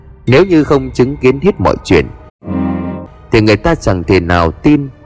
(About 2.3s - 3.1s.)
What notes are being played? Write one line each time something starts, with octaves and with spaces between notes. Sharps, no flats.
F2 D#3 G3 C4